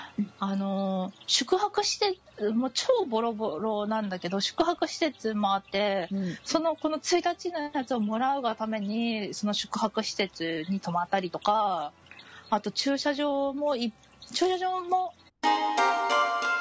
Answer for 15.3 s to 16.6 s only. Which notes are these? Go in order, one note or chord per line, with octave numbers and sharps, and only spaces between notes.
D#4 G#4 C5
G4 C5 F5 A#5
D5 F5 C6
C5 F5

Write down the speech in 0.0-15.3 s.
あのー、宿泊施設、もう超ボロボロなんだけど、宿泊施設もあって、うん。その、この1日のやつをもらうがために、その宿泊施設に泊まったりとか、あと駐車場もい、駐車場も